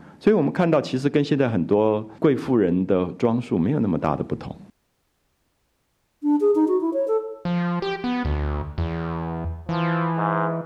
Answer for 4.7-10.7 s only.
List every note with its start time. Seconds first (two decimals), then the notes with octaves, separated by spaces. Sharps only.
6.23 D4
6.41 G#4
6.55 D#4
6.68 F#4
6.81 E4
6.93 C#5
7.08 A4
7.45 F3
7.82 G4
8.04 B3
8.25 D2
8.78 E2
9.69 E3 F3
10.17 G#2